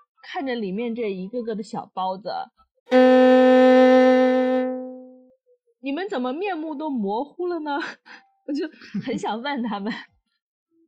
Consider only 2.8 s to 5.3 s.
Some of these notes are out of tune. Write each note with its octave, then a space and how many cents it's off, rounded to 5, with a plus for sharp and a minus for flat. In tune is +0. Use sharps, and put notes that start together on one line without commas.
C4 -40 A#4 +0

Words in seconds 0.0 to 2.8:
看着里面这一个个的小包子，